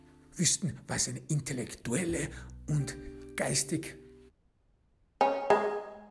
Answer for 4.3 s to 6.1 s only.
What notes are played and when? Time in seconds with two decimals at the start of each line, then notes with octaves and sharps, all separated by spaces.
5.21 C#4
5.50 G#3